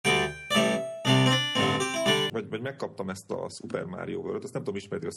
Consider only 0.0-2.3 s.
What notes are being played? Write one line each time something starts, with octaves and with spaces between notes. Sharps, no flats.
D2 D3 G3 G5
D5
A1 A2 G3 E5
C2 C3 G3 D4
C4
D4
A1 G2 D3 C4
G4
E4
D3 G3 D4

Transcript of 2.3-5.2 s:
vagy, vagy megkaptam ezt a Super Mario World, azt nem tudom, ismerni a